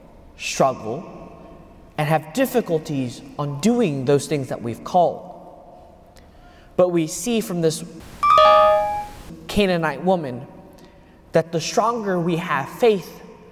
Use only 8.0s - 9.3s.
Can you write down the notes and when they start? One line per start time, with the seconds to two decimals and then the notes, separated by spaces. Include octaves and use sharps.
8.23 D6
8.30 D#6
8.38 D#5
8.45 G#5